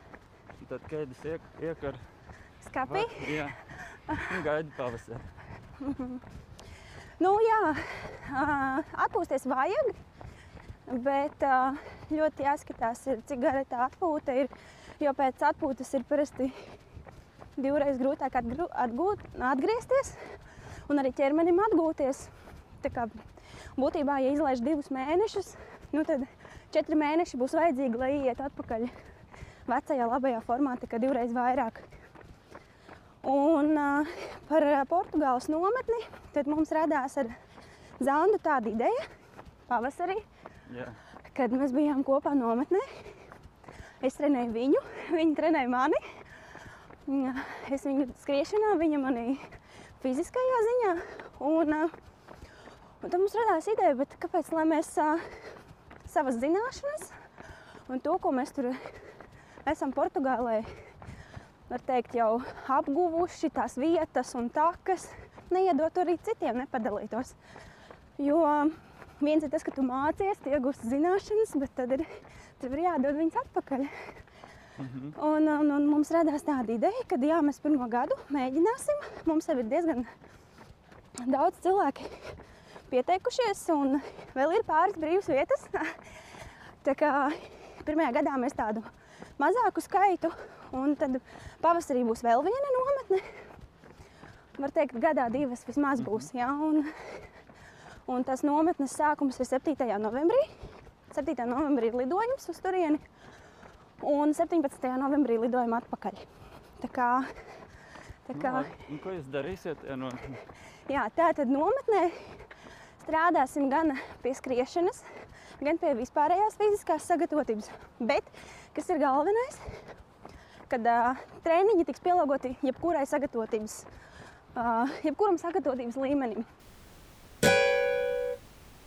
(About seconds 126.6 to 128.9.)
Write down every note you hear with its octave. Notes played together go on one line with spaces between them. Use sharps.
B4 C#5 E5 G5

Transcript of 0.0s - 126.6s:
Un tad kēdes iek, iekar. Skapī? Va- Jā. Un gaida pavasari. Nu, jā, atpūsties vajag, bet ļoti jāskatās, cik gara tā atpūta ir. Jo pēc atpūtas ir parasti divreiz grūtāk atgru, atgūt, atgriezties un arī ķermenim atgūties. Tā kā būtībā, ja izlaiž divus mēnešus, nu tad četri mēneši būs vajadzīgi, lai ietu atpakaļ vecajā labajā formā, tā kā divreiz vairāk. Un uh, par uh, Portugāles nometni tad mums radās ar Zandu tāda ideja pavasarī, Jā. kad mēs bijām kopā nometnē. Es trenēju viņu, viņa trenēja mani. Jā, Es viņu skriešanā, viņa manī fiziskajā ziņā. Un, uh, un tad mums radās ideja, bet kāpēc lai mēs savas zināšanas un to, ko mēs tur esam Portugālē var teikt, jau apguvuši tās vietas un takas, neiedot arī citiem, nepadalītos. Jo viens ir tas, ka tu mācies, tu iegūsti zināšanas, bet tad ir, tev ir jādod viņas atpakaļ. Un, un, un mums radās tāda ideja, ka jā, mēs pirmo gadu mēģināsim. Mums jau ir diezgan daudz cilvēku pieteikušies, un vēl ir pāris brīvas vietas. Tā kā pirmajā gadā mēs tādu mazāku skaitu, un tad pavasarī būs vēl viena nometne. Var teikt, gadā divas vismaz būs. Jā, un, un tas nometnes sākums ir 7. novembrī. 7. novembrī ir lidojums uz turieni, un 17. novembrī lidojam atpakaļ. Tā kā, tā kā, Nu, ko jūs darīsiet? Ja, no, jā, tā tad nometnē strādāsim gan pie skriešanas, gan pie vispārējās fiziskās sagatavotības. Bet, kas ir galvenais, kad uh, treniņi tiks pielāgoti jebkurai sagatavotības, uh, jebkuram sagatavotības līmenim.